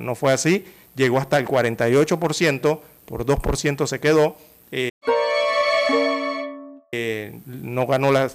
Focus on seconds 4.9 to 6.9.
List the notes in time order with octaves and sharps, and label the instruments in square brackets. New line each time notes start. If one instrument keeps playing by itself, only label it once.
[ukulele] A#4 C5 A#5 [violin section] D5 E5 C#6
[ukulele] C#4 A#4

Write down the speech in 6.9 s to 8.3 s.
no ganó